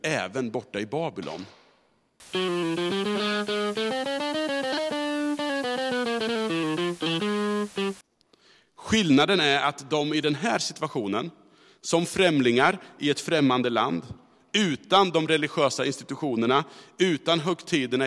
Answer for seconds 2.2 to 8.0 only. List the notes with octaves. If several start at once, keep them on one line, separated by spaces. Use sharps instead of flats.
F#3
F3
E3
F3
G3
G#3
G3
G#3
G#3
A3
C4
C#4
D4
D#4
C#4
C4
D4
D#4
D4
D4
C#4
B3
C4
B3
A#3
A3
A#3
A3
E3
D#3
F3
D#3
E3
G#3
G3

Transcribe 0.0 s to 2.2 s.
även borta i Babylon.